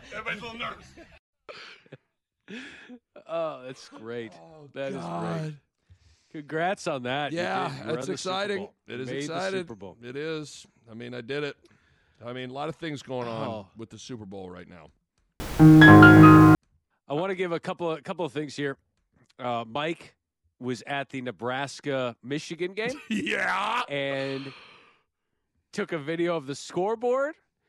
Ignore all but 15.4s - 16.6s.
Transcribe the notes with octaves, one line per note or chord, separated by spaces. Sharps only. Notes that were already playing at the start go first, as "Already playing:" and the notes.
D#3
G#6
G#2
F6
D#3
D#6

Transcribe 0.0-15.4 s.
Everybody's a little nervous. oh, that's great. Oh, that is God. great. Congrats on that. Yeah, did. You were it's on the Super exciting. It is exciting. Super Bowl. It is. I mean, I did it. I mean, a lot of things going on Oh. with the Super Bowl right now.